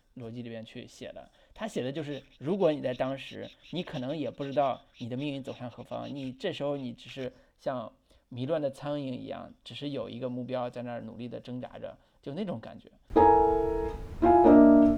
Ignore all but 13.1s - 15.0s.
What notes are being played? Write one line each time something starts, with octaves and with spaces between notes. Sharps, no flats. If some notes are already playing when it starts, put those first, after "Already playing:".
E4 A4 A#4 G#5 A#5
E4 F4 F5 G#5
A#3 D4 A#4 D#5 E5